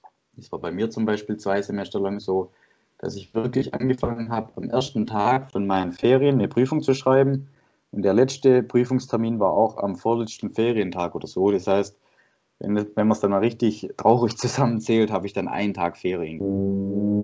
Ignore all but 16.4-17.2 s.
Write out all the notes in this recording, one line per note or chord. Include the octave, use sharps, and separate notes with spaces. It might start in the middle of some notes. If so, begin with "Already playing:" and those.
Already playing: G2
G#2